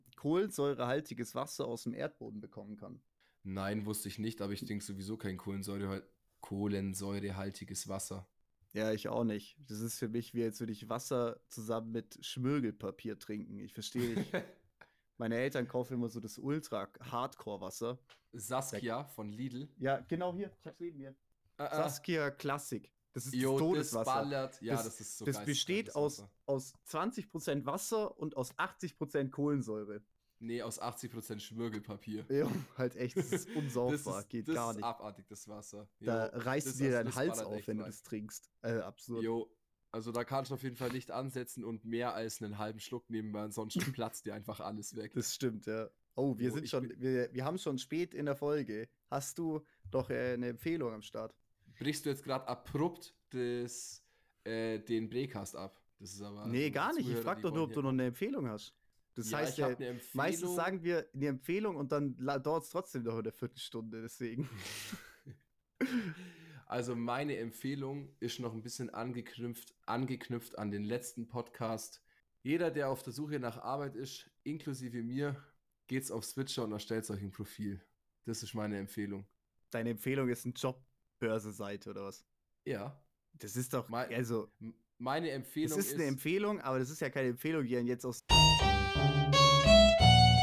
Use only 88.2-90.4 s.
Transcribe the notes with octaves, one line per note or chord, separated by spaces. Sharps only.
G1 C2 D#3 A#5
C#2 G2 G4
D2 C#3
C#5
B1 G#3 E5
D#2 A#2 F3 F#5